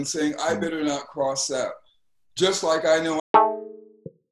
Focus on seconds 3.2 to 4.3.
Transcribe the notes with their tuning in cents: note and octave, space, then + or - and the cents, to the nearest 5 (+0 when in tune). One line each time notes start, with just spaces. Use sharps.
A3 -5 D#4 +30 G#4 -5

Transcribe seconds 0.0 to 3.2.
and saying, I hmm. better not cross that. Just like I know